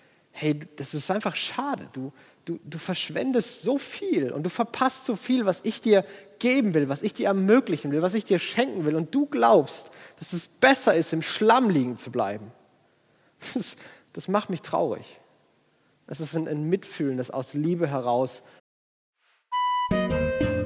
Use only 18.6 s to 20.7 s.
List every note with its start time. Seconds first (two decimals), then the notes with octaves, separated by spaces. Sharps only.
19.52 B5
19.91 F#3 G#3 A#3 D#5
20.10 G1 D#2 A#3 C5
20.41 F2 A2 D4